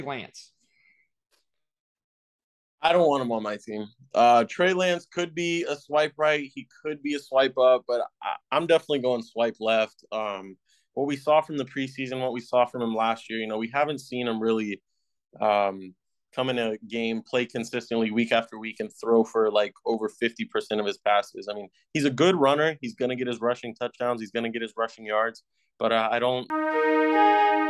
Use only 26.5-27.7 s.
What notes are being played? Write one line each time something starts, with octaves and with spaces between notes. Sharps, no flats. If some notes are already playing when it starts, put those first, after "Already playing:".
Already playing: D#4
D#4 A#4
G#4